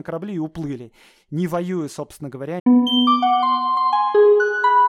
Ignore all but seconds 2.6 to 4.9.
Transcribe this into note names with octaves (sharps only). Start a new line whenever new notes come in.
B3
G7
D6
F#5
C6
C6
G#5
G#4
F#6
B5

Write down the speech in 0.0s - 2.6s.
корабли и уплыли, не воюя, собственно говоря,